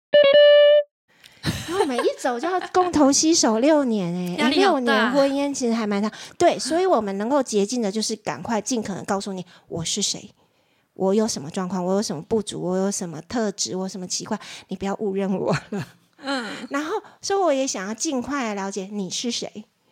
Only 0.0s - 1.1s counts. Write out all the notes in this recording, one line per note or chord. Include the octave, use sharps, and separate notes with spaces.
D5
C#5
D5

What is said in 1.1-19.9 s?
然后我们一走就要共同携手六年 哎，六年婚姻其实还蛮长。对，所以我们能够捷径的就是赶快尽可能告诉你我是谁，我有什么状况，我有什么不足，我有什么特质，我什么奇怪，你不要误认我了。嗯，然后所以我也想要尽快了解你是谁，